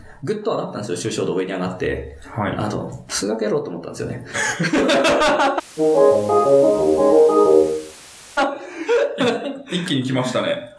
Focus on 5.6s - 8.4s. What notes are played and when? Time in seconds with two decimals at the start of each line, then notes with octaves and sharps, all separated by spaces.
5.78 D#3
5.95 G#3 C#4
6.12 G#2
6.28 G#3 F4 G#4
6.45 C#3
6.62 G#3 D#4
6.78 D#2
6.95 D#3 G#3 C#4
7.12 D#3
7.29 G#3 D#4 G#4
7.45 D#2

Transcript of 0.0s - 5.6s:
ぐっと上がったんですよ、抽象度上に上がって。はい。あと、数学やろうと思ったんですよね。